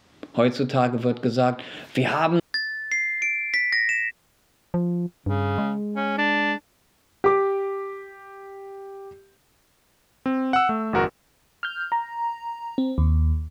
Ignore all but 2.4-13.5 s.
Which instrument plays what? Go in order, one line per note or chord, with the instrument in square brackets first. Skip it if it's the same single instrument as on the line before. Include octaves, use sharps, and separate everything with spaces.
[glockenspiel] A6
C7
D7
B6
A#6
E7
[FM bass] F3
[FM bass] G2 [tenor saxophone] C#3
[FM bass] G#3
[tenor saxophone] C#4
D4
[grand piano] G4 D6
[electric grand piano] C4
F#5 E6
A3
G1 E2 F#4 A#4
[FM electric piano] F6 G6
A#5
C4
D#2